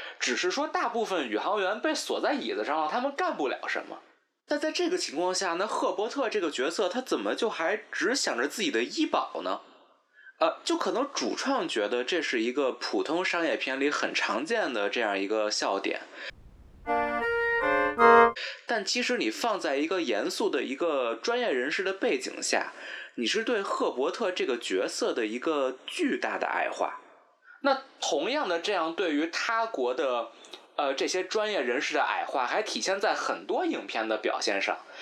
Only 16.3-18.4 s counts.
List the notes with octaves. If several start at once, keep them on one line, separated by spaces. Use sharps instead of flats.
A#3 D4
A#4
C#3 D4 C5
C#2 A#3 C6 D#6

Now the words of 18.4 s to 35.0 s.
但其实你放在一个严肃的一个专业人士的背景下，你是对赫伯特这个角色的一个巨大的爱化。那同样的，这样对于他国的。呃，这些专业人士的矮化还体现在很多影片的表现上，